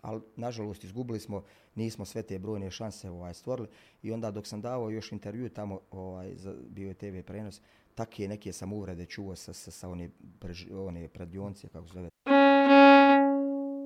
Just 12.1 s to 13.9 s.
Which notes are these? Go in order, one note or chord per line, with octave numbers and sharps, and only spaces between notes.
C#4
C#4